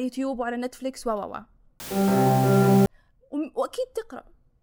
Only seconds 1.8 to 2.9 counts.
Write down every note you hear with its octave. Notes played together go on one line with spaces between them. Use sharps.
G3
C3
C3
G3
G3